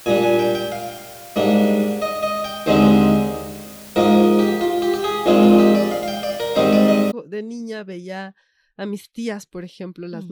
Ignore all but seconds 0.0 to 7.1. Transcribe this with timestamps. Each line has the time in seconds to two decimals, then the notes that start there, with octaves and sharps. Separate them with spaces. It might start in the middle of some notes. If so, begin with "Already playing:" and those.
0.06 A#2 G3 D4 G#5
0.23 G#5
0.39 G5
0.55 G5
0.72 F5
1.36 G#2 G3 A#3 D4
2.02 D#5
2.23 D#5
2.44 G5
2.66 D#2 D3 G#3 C4 D#4 C5
3.96 G#2 F3 A#3 D#4 A#4
4.39 G4
4.61 F4
4.82 G4
4.94 G4
5.04 G#4
5.26 A#1 A#2 G#3 C4 D#4 F4
5.43 F4
5.59 G4
5.75 D5
5.91 F5
6.03 F5
6.08 G5
6.23 D5
6.40 A#4
6.56 G#2 D#3 G3 C4 D#4 C5
6.73 D5
6.88 D#5